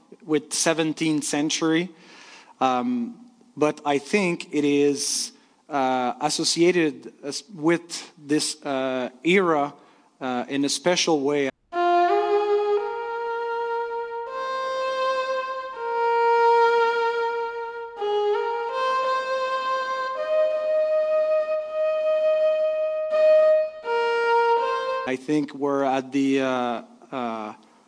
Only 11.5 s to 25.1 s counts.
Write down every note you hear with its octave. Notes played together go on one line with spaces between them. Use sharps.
F4
G#4
A#4
C5
A#4
G#4
A#4
C5
C5
D#5
D#5
D#5
D#5
A#4
C5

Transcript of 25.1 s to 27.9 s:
I think we're at the uh,